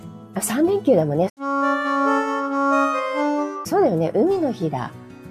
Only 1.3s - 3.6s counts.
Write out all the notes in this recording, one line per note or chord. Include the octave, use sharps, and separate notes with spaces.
C#4
D5
C#4
A4
C#4
C#4
D#5
C5
D4
G4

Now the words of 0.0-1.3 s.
あ、3連休だもんね。